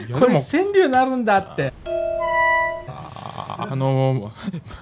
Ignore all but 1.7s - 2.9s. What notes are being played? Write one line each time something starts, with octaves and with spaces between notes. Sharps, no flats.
F4 D#5 E5
B5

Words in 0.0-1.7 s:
これ川柳になるんだって。